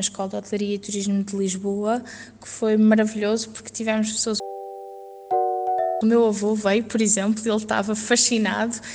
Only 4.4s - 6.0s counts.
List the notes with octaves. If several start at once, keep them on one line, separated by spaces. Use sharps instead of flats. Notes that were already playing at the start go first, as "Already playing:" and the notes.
Already playing: G4 B4 D5 G5
F#4 A#4 D5 F#5
F#5
E5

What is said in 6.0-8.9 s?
O meu avô veio, por exemplo, ele estava fascinado.